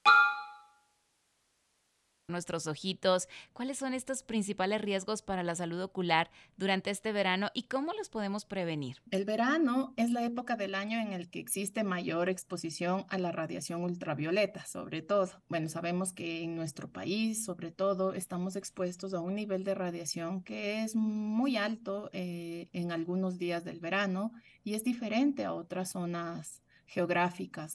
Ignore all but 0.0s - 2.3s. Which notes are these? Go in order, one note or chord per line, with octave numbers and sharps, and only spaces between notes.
G#5 D6 E6 F6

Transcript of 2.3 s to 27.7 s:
nuestros ojitos. ¿Cuáles son estos principales riesgos para la salud ocular durante este verano y cómo los podemos prevenir? El verano es la época del año en el que existe mayor exposición a la radiación ultravioleta, sobre todo. Bueno, sabemos que en nuestro país, sobre todo, estamos expuestos a un nivel de radiación que es muy alto eh, en algunos días del verano y es diferente a otras zonas geográficas,